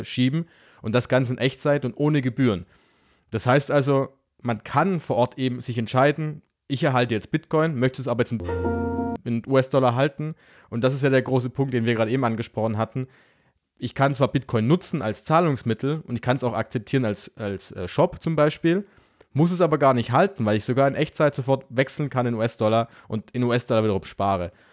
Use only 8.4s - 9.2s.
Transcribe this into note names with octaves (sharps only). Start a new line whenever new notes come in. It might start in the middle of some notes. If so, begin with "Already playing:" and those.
Already playing: F2
A#4
A#3 A#4
A#3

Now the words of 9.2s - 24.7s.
in US-Dollar halten und das ist ja der große Punkt, den wir gerade eben angesprochen hatten. Ich kann zwar Bitcoin nutzen als Zahlungsmittel und ich kann es auch akzeptieren als, als äh, Shop zum Beispiel, muss es aber gar nicht halten, weil ich sogar in Echtzeit sofort wechseln kann in US-Dollar und in US-Dollar wiederum spare.